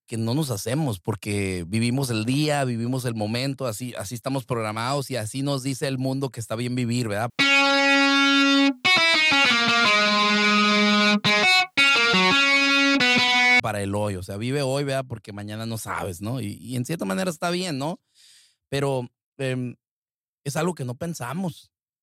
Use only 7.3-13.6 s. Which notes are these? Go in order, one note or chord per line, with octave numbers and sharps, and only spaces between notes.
C#4
F#4
E4
D#4
C#4
B3
A#3
A#3
G#3
G#3
F#4
C#4
A#3
F#3
C#4
B3
B3